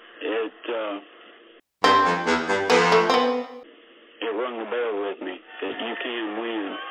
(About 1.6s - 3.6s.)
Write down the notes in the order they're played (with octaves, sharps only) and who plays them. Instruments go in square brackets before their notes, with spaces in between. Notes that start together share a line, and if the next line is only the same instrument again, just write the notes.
[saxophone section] G2 [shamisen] C4
[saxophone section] F2
E2
G2
[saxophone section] F2 [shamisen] B3
[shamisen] A3
C4
B3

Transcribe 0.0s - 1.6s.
it uh,